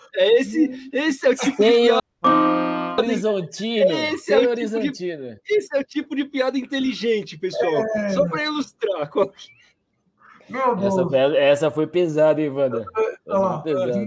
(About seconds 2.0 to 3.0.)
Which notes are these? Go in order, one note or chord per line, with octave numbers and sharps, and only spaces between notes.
F3 C4 D#4 D6